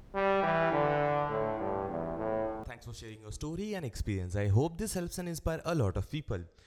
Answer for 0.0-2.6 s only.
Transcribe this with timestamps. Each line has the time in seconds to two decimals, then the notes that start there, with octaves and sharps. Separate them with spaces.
0.14 G3
0.43 E3
0.72 D3
1.30 A2
1.60 G2
1.89 E2
2.18 A2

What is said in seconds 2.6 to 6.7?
Thanks for sharing your story and experience. I hope this helps and inspire a lot of people.